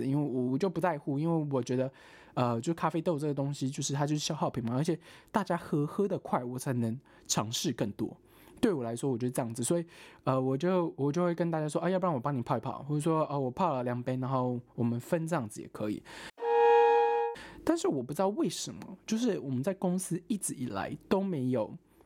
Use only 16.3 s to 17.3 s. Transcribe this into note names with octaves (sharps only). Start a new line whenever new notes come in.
A#4 G#5